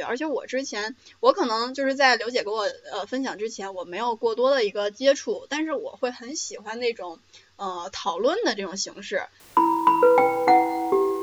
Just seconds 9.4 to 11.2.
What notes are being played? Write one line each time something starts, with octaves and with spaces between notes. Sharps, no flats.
E4 B5
B5
B4
G5
E4 F#5
G4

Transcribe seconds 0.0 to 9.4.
而且我之前，我可能就是在刘姐给我呃分享之前，我没有过多的一个接触，但是我会很喜欢那种呃讨论的这种形式。